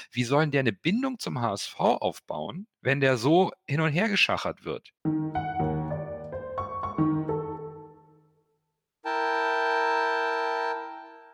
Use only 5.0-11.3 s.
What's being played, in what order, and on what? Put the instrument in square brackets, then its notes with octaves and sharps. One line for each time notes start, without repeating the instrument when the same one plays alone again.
[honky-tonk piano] D#3
F#5
D#2
D5
C5
C#6
C#6
D#3
A4
[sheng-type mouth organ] E4 A#4 G5 A5